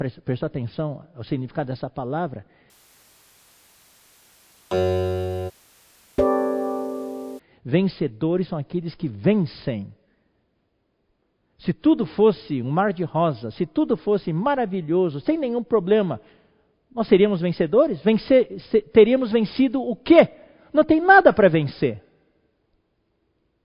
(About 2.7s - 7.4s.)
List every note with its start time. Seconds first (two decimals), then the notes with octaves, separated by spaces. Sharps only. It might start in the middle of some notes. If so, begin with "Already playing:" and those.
4.71 F#2
6.18 C4 G4 A4 B4 C#5 D5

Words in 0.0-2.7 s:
prestou atenção ao significado dessa palavra?